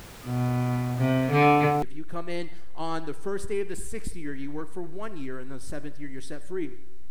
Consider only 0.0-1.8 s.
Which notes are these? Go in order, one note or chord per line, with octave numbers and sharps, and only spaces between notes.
B2
C3
D3